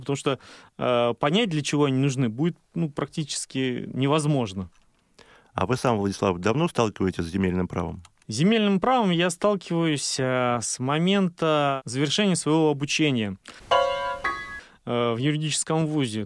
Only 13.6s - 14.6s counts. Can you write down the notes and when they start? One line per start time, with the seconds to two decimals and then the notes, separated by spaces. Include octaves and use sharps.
13.71 C5 C#5 F5 B5 F7 F#7
14.24 C#6 D#6 G#6 B6